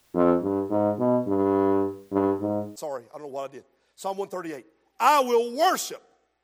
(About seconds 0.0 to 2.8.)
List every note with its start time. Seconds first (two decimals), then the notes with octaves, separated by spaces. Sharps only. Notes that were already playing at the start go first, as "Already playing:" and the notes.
0.14 F2
0.43 G2
0.70 G#2
0.99 B2
1.27 G2
2.12 G2
2.40 G#2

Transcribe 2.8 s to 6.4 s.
Sorry, I don't know what I did. Psalm 138. I will worship